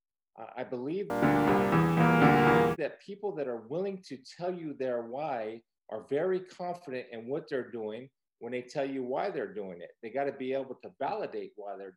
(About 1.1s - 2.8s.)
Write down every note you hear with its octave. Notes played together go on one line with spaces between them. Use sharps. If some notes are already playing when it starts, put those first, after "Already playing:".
Already playing: A#2 G3 A#3 D4
D2 D3
C2 C3
E2 E3
E2 A#2 E3 G3 A#3
D2 D3
E2 E3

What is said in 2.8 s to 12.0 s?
that people that are willing to tell you their why are very confident in what they're doing when they tell you why they're doing it. They got to be able to validate why they're